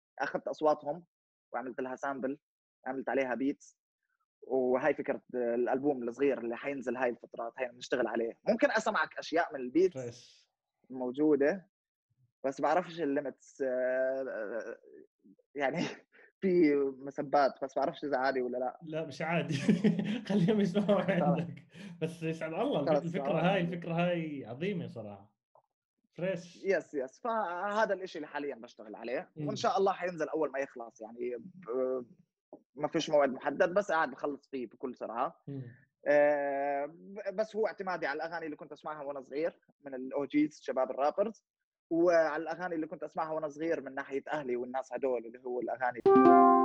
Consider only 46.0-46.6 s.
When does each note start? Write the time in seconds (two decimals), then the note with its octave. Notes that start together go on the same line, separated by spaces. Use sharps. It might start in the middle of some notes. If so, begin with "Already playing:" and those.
46.06 G4
46.15 C4
46.25 F4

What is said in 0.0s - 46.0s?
أخذت أصواتهم وعملت لها sample عملت عليها beats وهاي فكرة الألبوم الصغير اللي حينزل هاي الفترات هاي بنشتغل عليه. ممكن أسمعك أشياء من ال beats موجودة بس بعرفش ال limits آه، يعني في مسبات بس بعرفش إذا عادي ولا لا. لا مش عادي. خليهم يسمعوا عندك. بس يسعد الله الفكرة هاي الفكرة هاي عظيمة صراحة. fresh yes yes فهذا الشيء اللي حاليا بشتغل عليه. وإن شاء الله حينزل أول ما يخلص. يعني ما فيش موعد محدد بس قاعد بخلص فيه بكل سرعه آه بس هو اعتمادي على الأغاني اللي كنت أسمعها وأنا صغير من ال OGs شباب ال rappers. وعلى الأغاني اللي كنت أسمعها وأنا صغير من ناحية أهلي والناس هدول اللي هو الأغاني